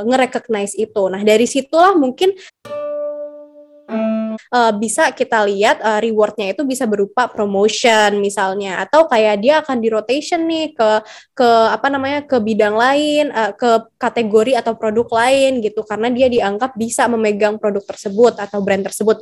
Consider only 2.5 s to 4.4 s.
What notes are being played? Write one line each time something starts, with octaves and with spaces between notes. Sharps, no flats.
D4
A3